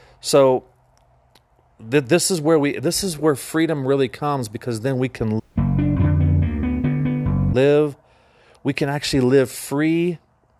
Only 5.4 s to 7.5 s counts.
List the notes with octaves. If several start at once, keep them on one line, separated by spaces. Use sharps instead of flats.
F#1 A#3
D4
F2 D3 D4
B3
D2 A#3
B3
D3 B3
B3
F#1